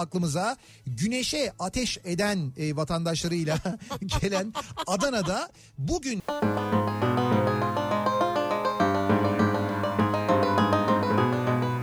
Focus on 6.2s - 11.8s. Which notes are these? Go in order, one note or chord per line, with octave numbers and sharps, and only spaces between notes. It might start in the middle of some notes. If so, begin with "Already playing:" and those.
D4
G#2 D4
B3
G#2 F3
G#4
B2 D4
B3
G#2 F3
G#4
F4
D4
G#3
C5
F4
D4
G#3
C5
G2 G4
D4
G#2 G3
D5
G#2 G4
D4
G3
D5
G#2 G#4
D#4
G2 C4
B4
G#2 G#4
D#4
G#2 C4
B4
G#2
B2 G#4
D4
B2 G#3
B4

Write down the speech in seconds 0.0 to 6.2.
aklımıza güneşe ateş eden e, vatandaşlarıyla gelen Adana'da bugün